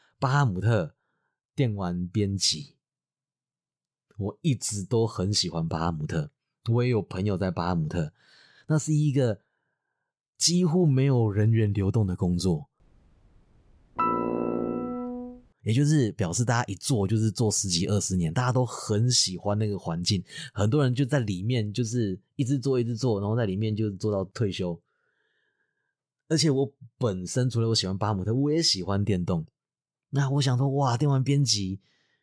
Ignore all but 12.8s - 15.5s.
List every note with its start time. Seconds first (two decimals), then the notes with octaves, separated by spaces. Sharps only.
13.99 A#1 B3 B5 E6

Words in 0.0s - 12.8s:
巴哈姆特电玩编辑，我一直都很喜欢巴哈姆特，我也有朋友在巴哈姆特，那是一个几乎没有人员流动的工作。